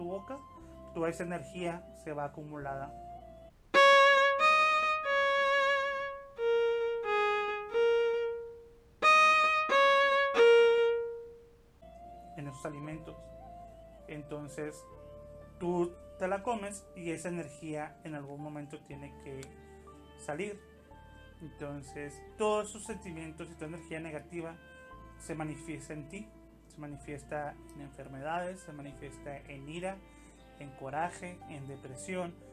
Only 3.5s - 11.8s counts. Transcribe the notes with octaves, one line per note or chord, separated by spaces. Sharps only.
C#5
D#5
C#5
A#4
G#4
A#4
D#5
C#5
A#4